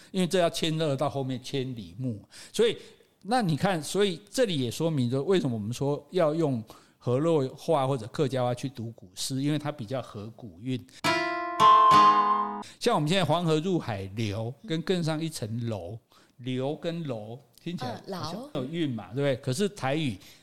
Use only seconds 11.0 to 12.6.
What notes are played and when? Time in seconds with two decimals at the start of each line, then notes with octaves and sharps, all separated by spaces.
11.04 E4 F4
11.60 A3 C6
11.91 G#3 B3 D#4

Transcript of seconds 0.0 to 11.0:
因为这要牵涉到后面千里目，所以那你看，所以这里也说明着为什么我们说要用河洛话或者客家话去读古诗，因为它比较合古韵。